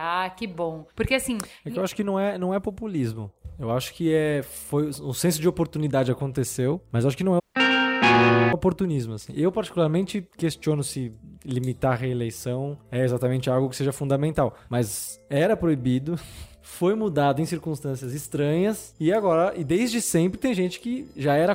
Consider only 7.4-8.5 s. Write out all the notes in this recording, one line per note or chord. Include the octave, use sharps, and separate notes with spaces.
C4 A#4
A#2 B3 F#4 G#5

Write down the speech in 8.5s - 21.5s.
oportunismo assim. Eu particularmente questiono se limitar a reeleição é exatamente algo que seja fundamental, mas era proibido. Foi mudado em circunstâncias estranhas e agora, e desde sempre tem gente que já era